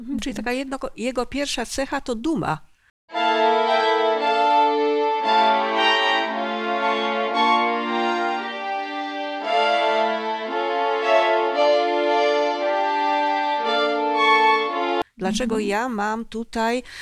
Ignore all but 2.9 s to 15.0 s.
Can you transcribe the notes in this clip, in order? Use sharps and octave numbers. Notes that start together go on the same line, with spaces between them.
A#3 E4 A4 F5 A5
E5 G5
D4 A4 F5 A5
A3 C#4 E4 G4 F5 A5
G5 A#5
A3 C#4 F4
A5 C#6
A#3 D4 F4 A5 C#6
G5 A#5
D4 G4
A3 E4 A4 D5 F5
C#4 F4 A4
C#5 E5
D4 F4 A4 D5
D5
D4 G4
A#3 D4 A4 D5 F5
A5 C#6
C#4 F4 A4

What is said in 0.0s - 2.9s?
Mhm. Czyli taka jedno, jego pierwsza cecha to duma.